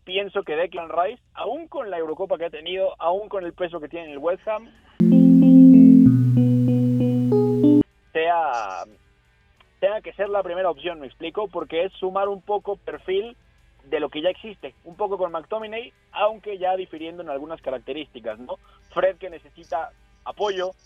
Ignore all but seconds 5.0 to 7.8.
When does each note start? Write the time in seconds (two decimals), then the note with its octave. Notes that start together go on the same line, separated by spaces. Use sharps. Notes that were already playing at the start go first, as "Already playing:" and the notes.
Already playing: F3 A3
5.12 C4
5.42 C4
5.74 A3
6.06 B2
6.37 B3
6.68 B3
7.00 B3
7.32 G#4
7.64 D4